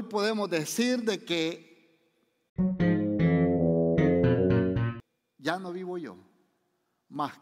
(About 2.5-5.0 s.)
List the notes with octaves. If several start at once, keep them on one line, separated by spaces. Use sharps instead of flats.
F#3
G#2 F3
F2 E3
E2
F2 D#3
B2
F#2
A#2
A#2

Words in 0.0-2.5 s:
podemos decir de que